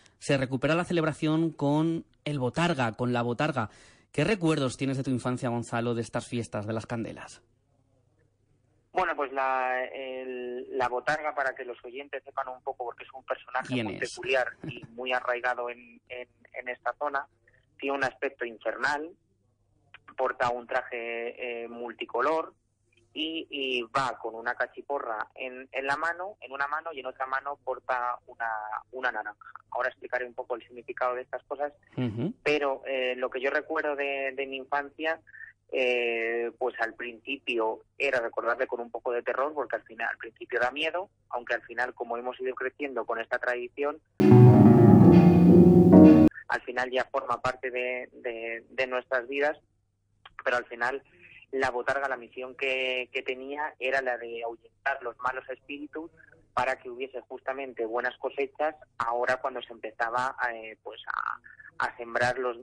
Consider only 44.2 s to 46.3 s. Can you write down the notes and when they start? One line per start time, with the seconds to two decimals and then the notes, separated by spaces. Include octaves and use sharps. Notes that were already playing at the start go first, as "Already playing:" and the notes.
Already playing: D3 G#3 D#4 F#4
44.31 B2
44.46 G#2
44.54 A#2 D3 G#3 D#4 F#4
44.66 A#2
44.78 A#2
44.88 F#2
45.00 F2 D#3 F#3 B3 F4
45.46 D#3 F#3 B3 F4
45.92 F#2 D#3 A#3 D#4